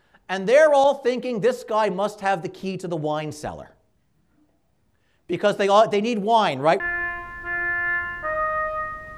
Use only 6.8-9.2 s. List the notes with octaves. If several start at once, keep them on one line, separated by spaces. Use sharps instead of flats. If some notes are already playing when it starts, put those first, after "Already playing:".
Already playing: F4
F4
D#5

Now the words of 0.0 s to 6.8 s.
and they're all thinking this guy must have the key to the wine cellar. Because they, all, they need wine, right?